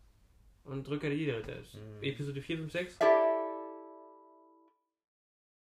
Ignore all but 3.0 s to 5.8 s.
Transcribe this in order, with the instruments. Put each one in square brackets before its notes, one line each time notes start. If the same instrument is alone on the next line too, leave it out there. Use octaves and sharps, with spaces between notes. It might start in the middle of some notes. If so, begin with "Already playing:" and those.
[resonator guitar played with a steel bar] E4 G4 A4 D5 E5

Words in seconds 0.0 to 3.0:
Und Rückkehr der Jedi. Das ist Mhm. Episode 4, 5, 6.